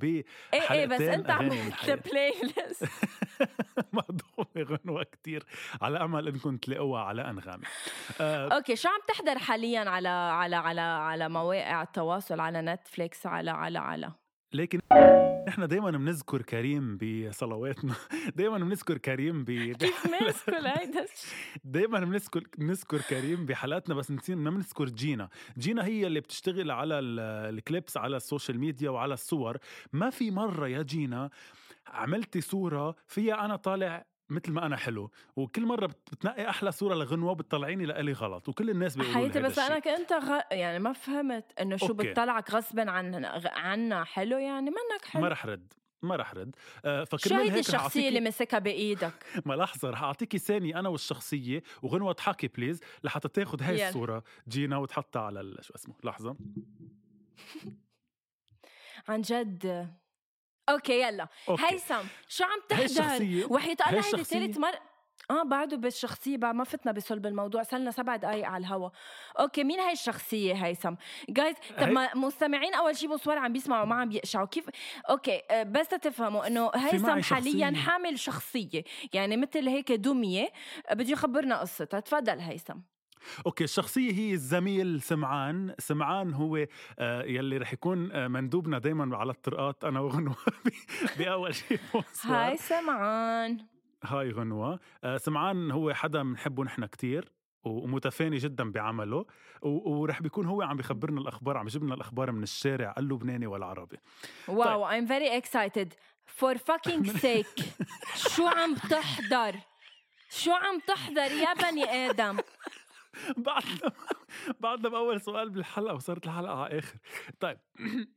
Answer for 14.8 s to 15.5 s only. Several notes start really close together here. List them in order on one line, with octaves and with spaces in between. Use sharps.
F#5 D5 C#5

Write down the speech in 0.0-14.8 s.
إيه إيه بس أنت عملت. البلاي ليست مهضومه غنوه كتير. على أمل انكم تلاقوها على أنغامي. آه okay شو عم تحضر حاليا على على على على مواقع التواصل على نتفليكس على على على؟ لكن